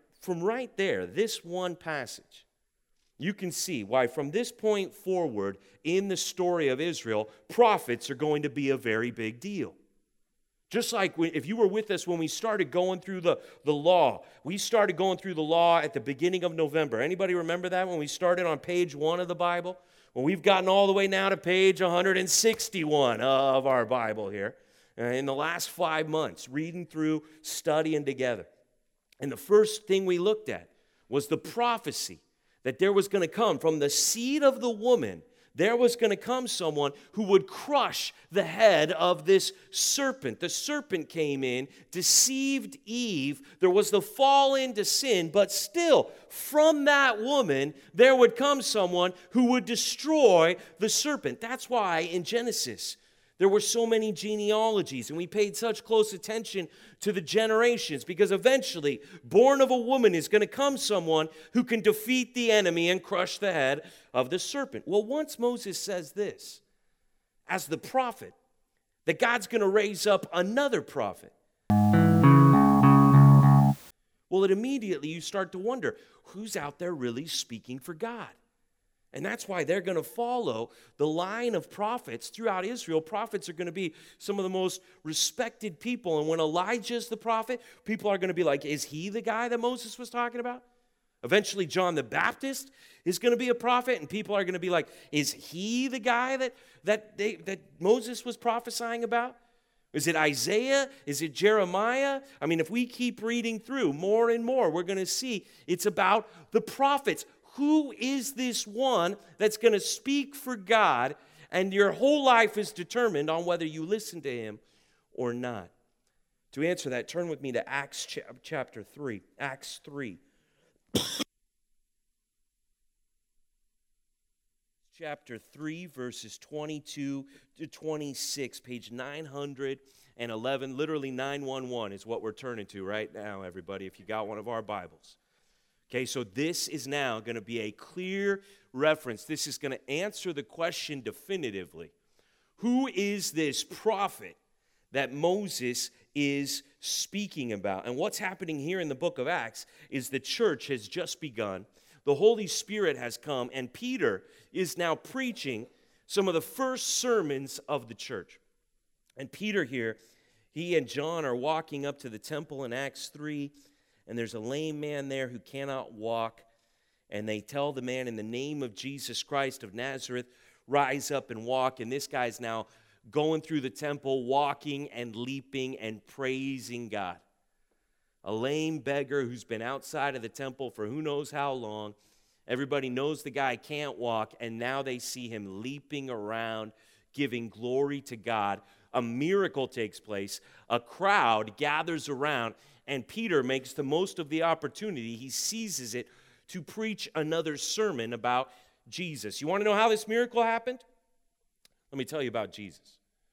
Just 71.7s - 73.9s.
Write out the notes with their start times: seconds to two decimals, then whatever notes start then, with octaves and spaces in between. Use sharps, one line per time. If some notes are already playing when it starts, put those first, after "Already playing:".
Already playing: G#2
71.93 E3
72.24 C#3
72.53 C#2
72.83 C#3
73.14 C#2
73.43 C#2